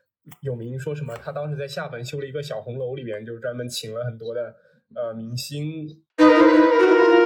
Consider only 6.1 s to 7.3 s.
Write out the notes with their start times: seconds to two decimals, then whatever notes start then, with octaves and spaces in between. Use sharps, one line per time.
6.19 D#4 B4
6.29 A#4
6.35 E4
6.41 C5
6.45 B4
6.53 D#4
6.71 A#4
6.79 F#4
6.89 E4
6.97 F4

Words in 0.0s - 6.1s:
有名，说什么他当时在厦门修了一个小红楼，里边就是专门请了很多的呃明星，